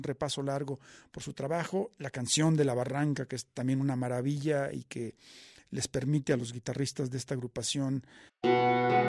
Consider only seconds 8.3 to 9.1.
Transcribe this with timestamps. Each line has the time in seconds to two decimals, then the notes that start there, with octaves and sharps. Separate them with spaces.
8.44 B2 F#5
8.90 G#3 B3